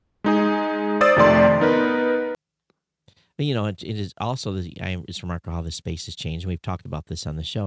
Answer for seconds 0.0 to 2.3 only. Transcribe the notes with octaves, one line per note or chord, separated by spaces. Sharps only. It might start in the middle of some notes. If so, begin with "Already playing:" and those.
G#3 D#4 G#4
C5 D5 D#6 E6 A6
F2 C3 D#3 A3 D5 C6
B3 D#4 A#4 B4